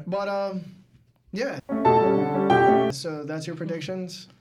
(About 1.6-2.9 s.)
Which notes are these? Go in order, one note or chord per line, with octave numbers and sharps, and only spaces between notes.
A3 C#4
B2 A4 A5
G3 C#4
D3
G3 C#4
B2 G4 G5
A3 C#4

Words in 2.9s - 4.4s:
So that's your predictions.